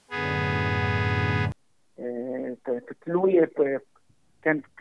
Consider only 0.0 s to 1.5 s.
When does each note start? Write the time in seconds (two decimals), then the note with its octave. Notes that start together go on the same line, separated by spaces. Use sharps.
0.10 F#2 A2 D3 B3 G#4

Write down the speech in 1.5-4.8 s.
אה, תלוי, אה, כן,